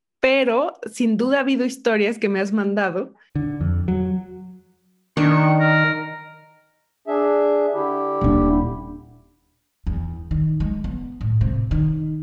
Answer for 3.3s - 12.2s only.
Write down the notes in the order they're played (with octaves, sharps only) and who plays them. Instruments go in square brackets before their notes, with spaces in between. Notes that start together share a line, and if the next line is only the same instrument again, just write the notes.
[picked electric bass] D3
F2
F#3
[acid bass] D#3 [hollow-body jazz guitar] D4 [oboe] C#6
[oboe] A#4
[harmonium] D4 G#4 E5
D3 E4 G4
[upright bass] D#1 D4
E2
D#3
G#3
B3
A2
C3
D#3